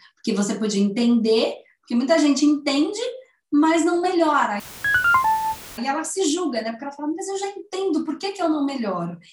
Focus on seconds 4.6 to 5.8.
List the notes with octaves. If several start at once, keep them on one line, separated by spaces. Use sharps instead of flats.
G#6
F#6
F6
C6
A5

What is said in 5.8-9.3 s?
E ela se julga, né? Porque ela fala, mas eu já entendo, por que, que eu não melhoro?